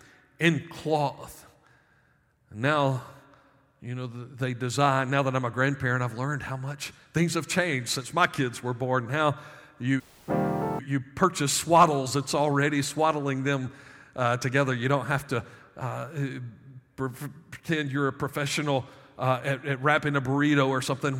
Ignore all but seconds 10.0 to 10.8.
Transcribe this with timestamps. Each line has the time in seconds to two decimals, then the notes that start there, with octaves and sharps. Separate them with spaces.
10.28 F2 C3 D#3 G3 A#3
10.61 A4